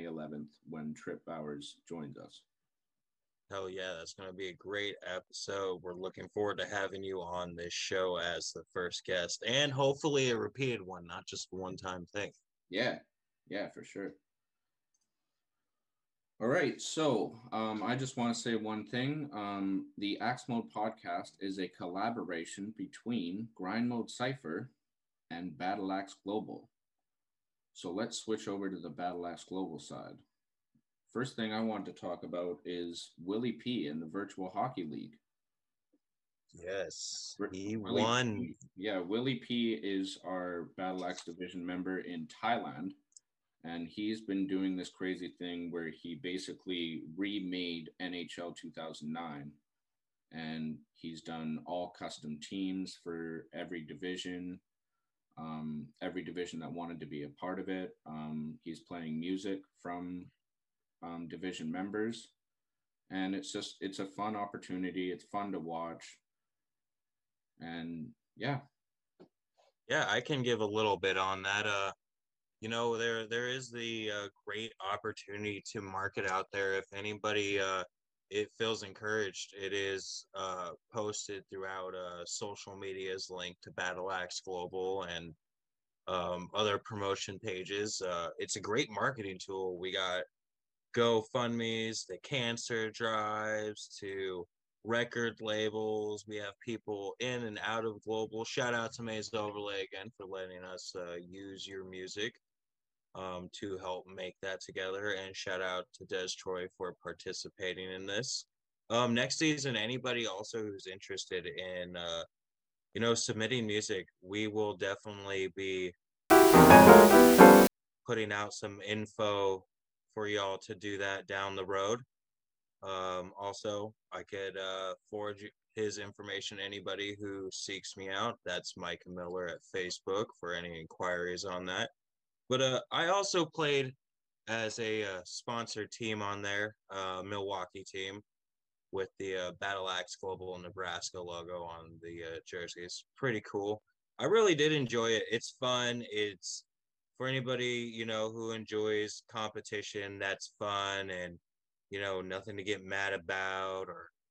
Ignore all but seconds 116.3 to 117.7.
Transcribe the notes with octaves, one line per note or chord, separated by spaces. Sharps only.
E4 F#4 G4
E2 C3 D#3
F2 G#2 C#5 G#5
G#3 A3 F4 F#4 A#4 C#5
B3 E4 G4
G3 B3 C#4 F4 A4 C5